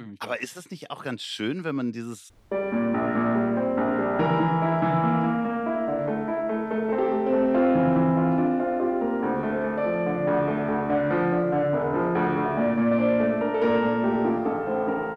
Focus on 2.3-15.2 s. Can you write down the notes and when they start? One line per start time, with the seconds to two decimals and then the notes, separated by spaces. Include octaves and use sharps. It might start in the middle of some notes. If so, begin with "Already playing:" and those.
2.51 G3 D5
2.72 A#2
2.94 A#1
3.15 A#2
3.35 G3
3.57 C4
3.77 A#1
3.98 G3
4.19 E3 A#4
4.40 E3
4.62 E4
4.82 E3
5.03 A#3
5.23 A#3
5.45 A#3
5.66 E4
5.87 D3
6.08 A3
6.28 E4
6.49 A3
6.71 A3 A4
6.89 C4 A4
6.98 G4
7.12 A3
7.26 C4
7.33 A3
7.54 C4 F4
7.75 E3
7.96 E3
8.17 F4
8.38 D4 F4
8.59 C4 F4
8.80 F4 G4
9.01 A#3 A#4
9.22 D2 C5
9.43 A3
9.50 C5
9.64 A3
9.77 D5
9.84 F3
10.06 D3
10.27 D2
10.47 A3
10.68 D2
10.89 D3
11.11 F3
11.32 D3
11.52 D3
11.73 E1
11.94 F3
12.15 D2
12.36 D2
12.45 E5
12.57 A#2 D5
12.78 A#2
12.91 D5
12.98 D4 C5
13.20 A3
13.41 D4 A#4
13.54 A4
13.62 A#2 A#4
13.83 A#2
14.03 A3 G4
14.24 A1 F4
14.45 A1 A4
14.66 A2 C5
14.87 A1 A#4